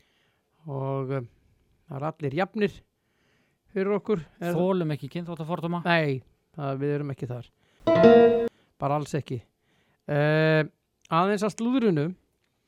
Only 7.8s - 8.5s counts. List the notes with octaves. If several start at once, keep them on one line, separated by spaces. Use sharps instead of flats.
E4
F3
A#3